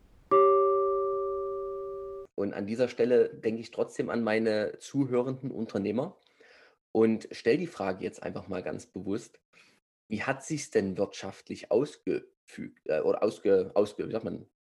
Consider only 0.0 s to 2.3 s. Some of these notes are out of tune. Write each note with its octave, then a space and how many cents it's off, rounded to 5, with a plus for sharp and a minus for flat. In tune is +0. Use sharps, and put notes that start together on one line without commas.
G4 +0 C#5 +0 D6 +0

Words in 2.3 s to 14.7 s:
Und an dieser Stelle denke ich trotzdem an meine zuhörenden Unternehmer und stelle die Frage jetzt einfach mal ganz bewusst. Wie hat sich denn wirtschaftlich ausgefügt äh, oder ausge, ausge, wie sagt man,